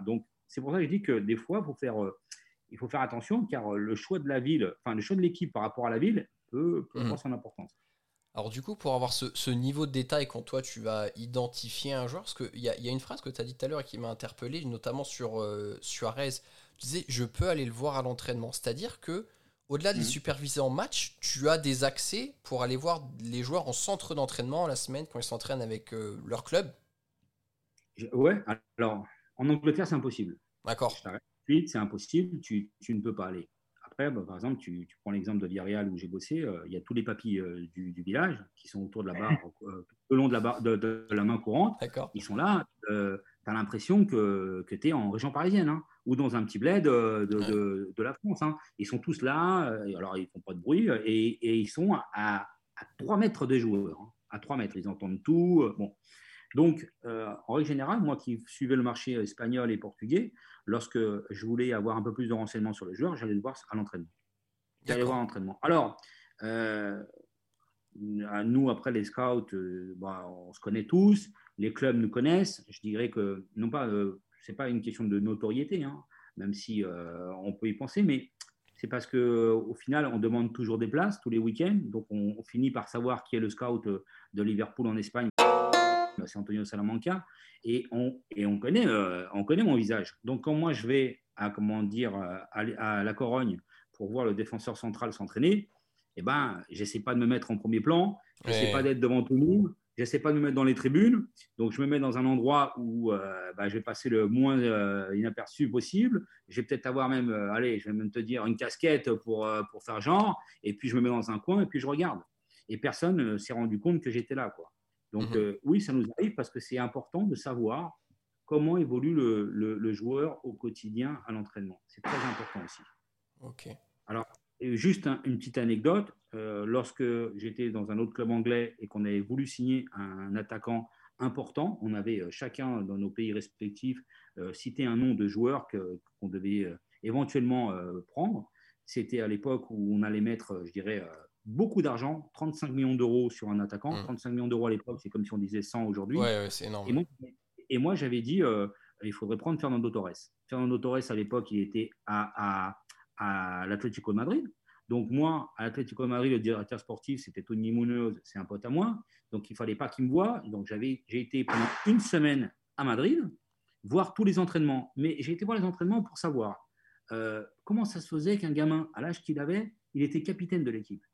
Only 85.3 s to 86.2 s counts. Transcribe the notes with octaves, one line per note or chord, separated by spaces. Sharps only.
B2 F#3 A#3
F4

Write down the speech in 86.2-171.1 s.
Bah, c'est Antonio Salamanca. Et on, et on, connaît, euh, on connaît mon visage. Donc, quand moi, je vais à, comment dire, à, la Corogne pour voir le défenseur central s'entraîner, eh ben, j'essaie pas de me mettre en premier plan. J'essaie pas d'être devant tout le monde. J'essaie pas de me mettre dans les tribunes, donc je me mets dans un endroit où euh, bah, je vais passer le moins euh, inaperçu possible. Je vais peut-être avoir même, euh, allez, je vais même te dire une casquette pour, pour faire genre, et puis je me mets dans un coin et puis je regarde. Et personne ne s'est rendu compte que j'étais là, quoi. Donc mhm. oui, ça nous arrive parce que c'est important de savoir comment évolue le, le, le joueur au quotidien à l'entraînement. C'est très important aussi. Ok. Alors, juste une petite anecdote, euh, lorsque j'étais dans un autre club anglais et qu'on avait voulu signer un, attaquant important, on avait euh, chacun dans nos pays respectifs euh, cité un nom de joueur qu'on devait éventuellement prendre. C'était à l'époque où on allait mettre, je dirais, beaucoup d'argent, 35 millions d'euros sur un attaquant. 35 mmh. millions d'euros à l'époque, c'est comme si on disait 100 aujourd'hui. Ouais, c'est énorme. Et moi, j'avais dit, il faudrait prendre Fernando Torres. Fernando Torres, à l'époque, il était à, à à l'Atlético de Madrid. Donc moi, à l'Atlético Madrid, le directeur sportif, c'était Tony Munoz, c'est un pote à moi. Donc il ne fallait pas qu'il me voie. Donc j'avais, j'ai été pendant une semaine à Madrid, voir tous les entraînements. Mais j'ai été voir les entraînements pour savoir euh, comment ça se faisait qu'un gamin, à l'âge qu'il avait, il était capitaine de l'équipe.